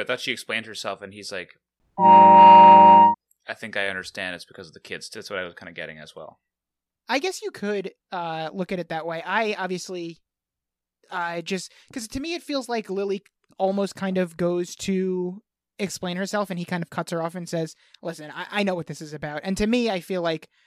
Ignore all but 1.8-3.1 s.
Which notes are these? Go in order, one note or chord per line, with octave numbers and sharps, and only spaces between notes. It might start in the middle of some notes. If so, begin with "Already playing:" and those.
G#2 F#3 D5 G5 A#5